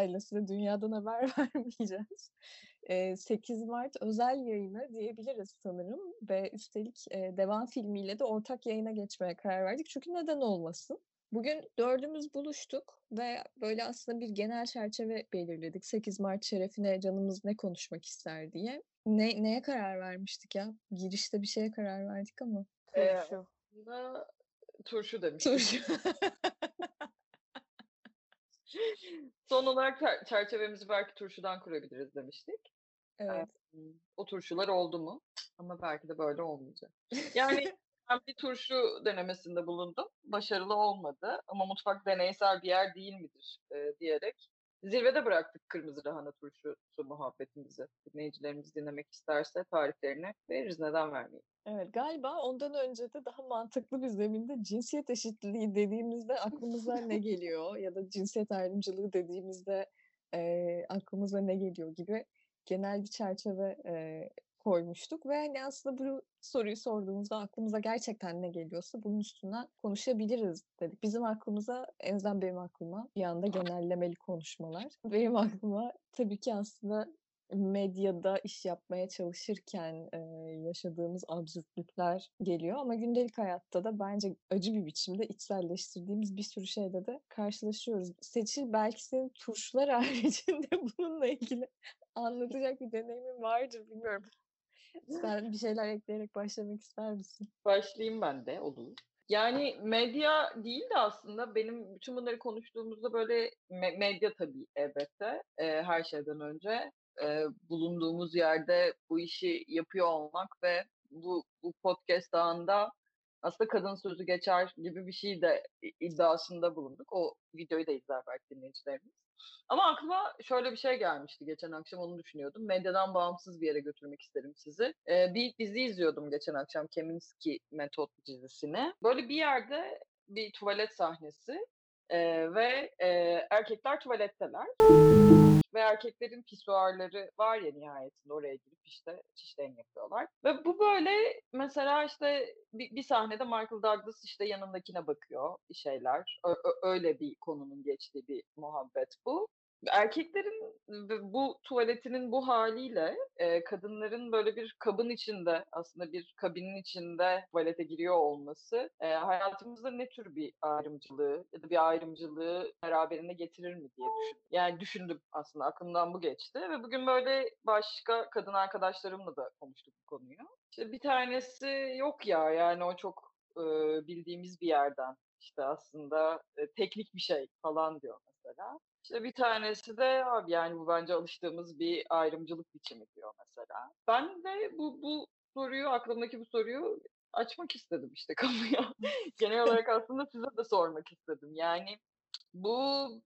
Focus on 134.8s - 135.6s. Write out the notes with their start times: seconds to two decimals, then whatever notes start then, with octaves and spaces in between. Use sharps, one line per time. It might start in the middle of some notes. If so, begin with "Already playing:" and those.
Already playing: A4
134.89 D#3
135.10 G#2
135.30 D#3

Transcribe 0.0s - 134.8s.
ile size dünyadan haber vermeyeceğiz. Ee, 8 Mart özel yayını diyebiliriz sanırım. Ve üstelik e, devam filmiyle de ortak yayına geçmeye karar verdik. Çünkü neden olmasın? Bugün dördümüz buluştuk ve böyle aslında bir genel çerçeve belirledik. 8 Mart şerefine canımız ne konuşmak ister diye. Ne, neye karar vermiştik ya? Girişte bir şeye karar verdik ama. Ee, Turşu. aslında turşu demiştim. Turşu. Son olarak çer- çerçevemizi belki turşudan kurabiliriz demiştik. evet. Hmm, O turşular oldu mu? Ama belki de böyle olmayacak. Yani ben bir turşu denemesinde bulundum. Başarılı olmadı. Ama mutfak deneysel bir yer değil midir e, diyerek zirvede bıraktık kırmızı lahana turşusu muhabbetimizi. Dinleyicilerimiz dinlemek isterse tariflerini veririz. Neden vermeyin? Evet galiba ondan önce de daha mantıklı bir zeminde cinsiyet eşitliği dediğimizde aklımıza ne geliyor ya da cinsiyet ayrımcılığı dediğimizde e, aklımıza ne geliyor gibi genel bir çerçeve e, koymuştuk ve hani aslında bu soruyu sorduğumuzda aklımıza gerçekten ne geliyorsa bunun üstünden konuşabiliriz dedik. Bizim aklımıza, en azından benim aklıma bir anda genellemeli konuşmalar. Benim aklıma tabii ki aslında medyada iş yapmaya çalışırken e, yaşadığımız absürtlükler geliyor ama gündelik hayatta da bence acı bir biçimde içselleştirdiğimiz bir sürü şeyle de karşılaşıyoruz. Seçil belki senin turşular haricinde bununla ilgili anlatacak bir deneyimin vardır bilmiyorum. Sen bir şeyler ekleyerek başlamak ister misin? Başlayayım ben de olur. Yani medya değil de aslında benim bütün bunları konuştuğumuzda böyle me- medya tabii elbette e, her şeyden önce e, bulunduğumuz yerde bu işi yapıyor olmak ve bu, bu podcast ağında aslında kadın sözü geçer gibi bir şey de iddiasında bulunduk. O videoyu da izler belki dinleyicilerimiz. Ama aklıma şöyle bir şey gelmişti geçen akşam onu düşünüyordum. Medyadan bağımsız bir yere götürmek isterim sizi. Ee, bir dizi izliyordum geçen akşam Keminski Metot dizisini. Böyle bir yerde bir tuvalet sahnesi ee, ve e, erkekler tuvaletteler